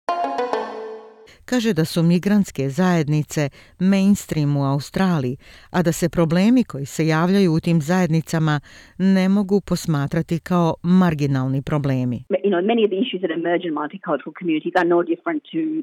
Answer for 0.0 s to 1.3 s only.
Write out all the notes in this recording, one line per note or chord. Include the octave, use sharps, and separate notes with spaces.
F4
C#4
B3
A3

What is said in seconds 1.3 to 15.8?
kaže da su migrantske zajednice mainstream u Australiji, a da se problemi koji se javljaju u tim zajednicama ne mogu posmatrati kao marginalni problemi. You know, many of the issues that emerge in multicultural communities are no different to